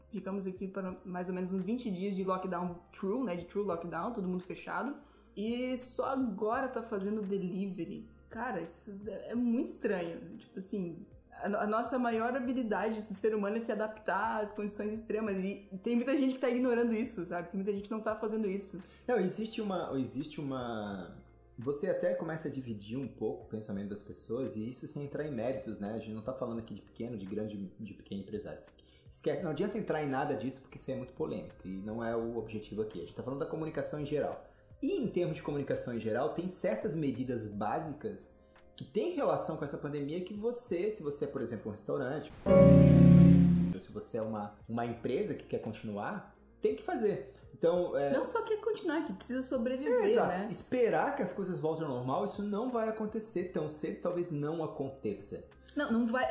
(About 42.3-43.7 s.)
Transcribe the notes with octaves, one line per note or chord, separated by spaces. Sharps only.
E2 C#3 F3 G3 C#5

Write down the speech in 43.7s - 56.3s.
ou se você é uma, uma empresa que quer continuar, tem que fazer. Então, é, Não só quer continuar, que precisa sobreviver, Exato. né? Esperar que as coisas voltem ao normal, isso não vai acontecer tão cedo, talvez não aconteça. Não, não vai.